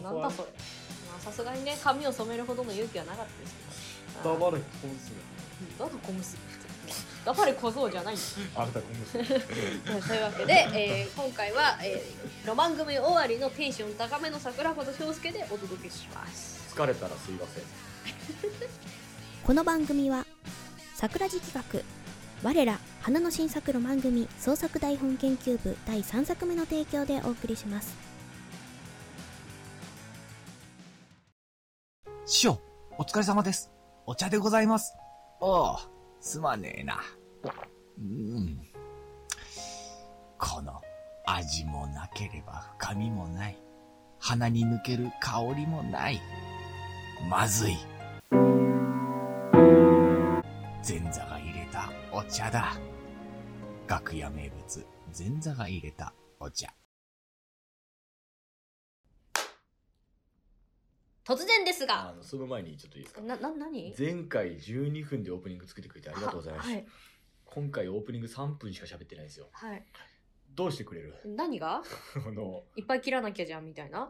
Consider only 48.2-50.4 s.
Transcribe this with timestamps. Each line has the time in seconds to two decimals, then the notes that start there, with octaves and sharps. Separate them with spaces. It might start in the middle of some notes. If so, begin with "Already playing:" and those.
48.32 C3 G3 B3
49.53 F2 E3 B3 E4